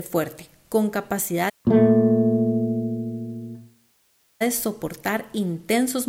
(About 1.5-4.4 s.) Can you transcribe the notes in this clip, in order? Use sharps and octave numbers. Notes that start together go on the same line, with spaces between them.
A#2 A3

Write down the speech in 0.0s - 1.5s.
fuerte, con capacidad